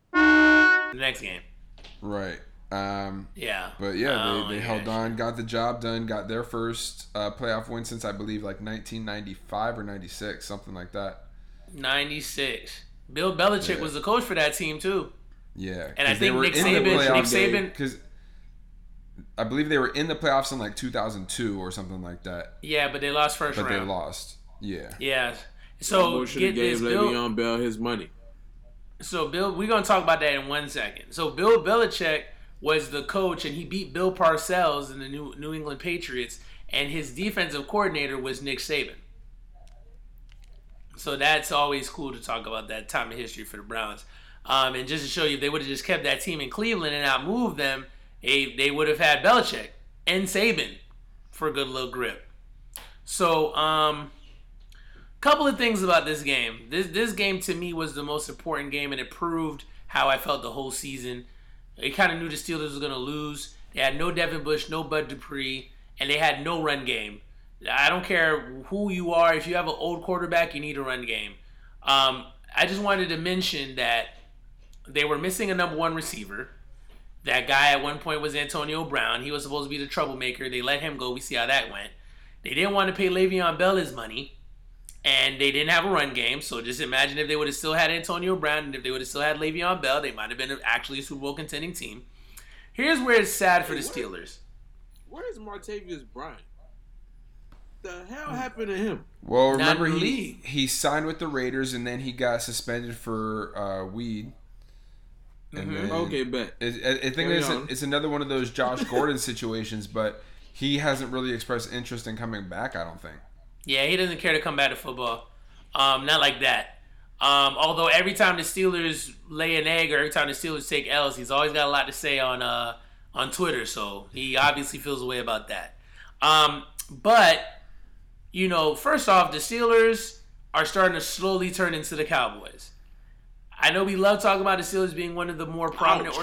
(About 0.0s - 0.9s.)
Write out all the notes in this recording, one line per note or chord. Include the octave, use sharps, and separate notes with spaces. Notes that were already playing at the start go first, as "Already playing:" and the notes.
D#4 F#4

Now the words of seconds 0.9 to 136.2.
the next game. right. Um, Yeah. But yeah, Oh, they, they held gosh. on, got the job done, got their first uh, playoff win since I believe like 1995 or 96, something like that. 96. Bill Belichick Yeah. was the coach for that team too. Yeah, And I think Nick Saban- Nick Saban- because I believe they were in the playoffs in like 2002 or something like that, Yeah, but they lost first but they lost. Yeah, Yeah. So should get gave this, Bill. Le'Veon Bell his money. So Bill, we're gonna talk about that in one second. So Bill Belichick was the coach, and he beat Bill Parcells in the New New England Patriots, and his defensive coordinator was Nick Saban. So that's always cool to talk about that time in history for the Browns. Um, and just to show you, if they would have just kept that team in Cleveland and not moved them, they, they would have had Belichick and Saban for a good little grip. So, um, couple of things about this game. This this game to me was the most important game, and it proved how I felt the whole season. They kind of knew the Steelers was going to lose. They had no Devin Bush, no Bud Dupree, and they had no run game. I don't care who you are. If you have an old quarterback, you need a run game. Um, I just wanted to mention that they were missing a number one receiver. That guy at one point was Antonio Brown. He was supposed to be the troublemaker. They let him go. We see how that went. They didn't want to pay Le'Veon Bell his money and they didn't have a run game. So just imagine if they would have still had Antonio Brown and if they would have still had Le'Veon Bell, they might have been actually a Super Bowl contending team. Here's where it's sad for the Steelers. Where's Martavis Bryant? The hell happened to him? Well, remember he league. he signed with the Raiders and then he got suspended for uh, weed. And Mhm. then Okay, bet. it, I I think it's, on. it's another one of those Josh Gordon situations, but he hasn't really expressed interest in coming back. I don't think. Yeah, he doesn't care to come back to football. Um, not like that. Um, although every time the Steelers lay an egg or every time the Steelers take L's, he's always got a lot to say on uh, on Twitter. So he obviously feels a way about that. Um, but you know, first off, the Steelers are starting to slowly turn into the Cowboys. I know we love talking about the Steelers being one of the more prominent Ouch.